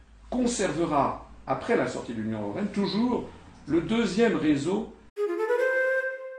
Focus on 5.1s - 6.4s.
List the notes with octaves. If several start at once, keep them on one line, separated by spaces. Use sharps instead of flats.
G#4
F4
A4
B4
C5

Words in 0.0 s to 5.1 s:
conservera, après la sortie de l'Union européenne, toujours le deuxième réseau